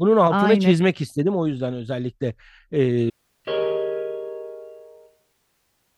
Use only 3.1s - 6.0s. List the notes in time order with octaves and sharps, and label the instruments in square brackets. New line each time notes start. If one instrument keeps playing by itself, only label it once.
[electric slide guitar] G4 G#4 A#4 C#5 D#5